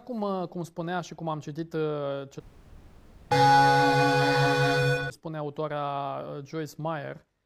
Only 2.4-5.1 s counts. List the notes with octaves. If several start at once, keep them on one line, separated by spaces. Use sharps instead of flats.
C#3 B4 G#5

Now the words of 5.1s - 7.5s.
spune autora uh, Joyce Meyer,